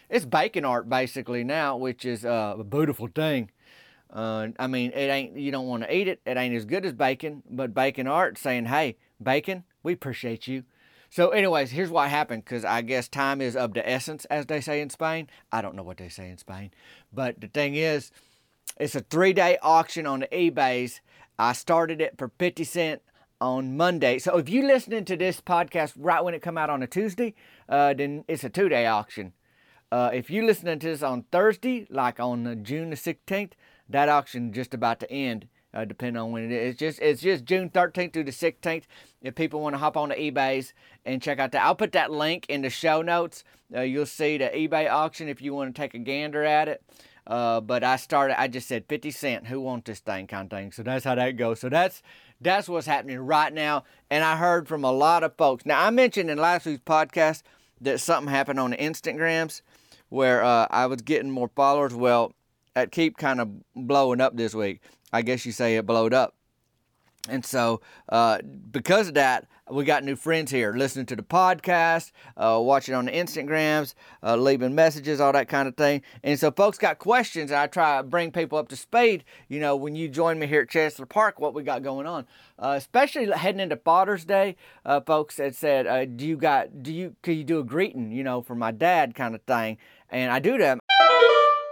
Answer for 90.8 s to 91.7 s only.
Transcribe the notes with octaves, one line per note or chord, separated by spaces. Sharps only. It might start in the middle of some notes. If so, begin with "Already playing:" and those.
G5
E5
B4
A#4
D5